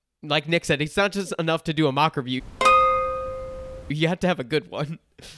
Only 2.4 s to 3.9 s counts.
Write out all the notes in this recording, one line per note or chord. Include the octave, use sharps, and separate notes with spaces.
C5 D#6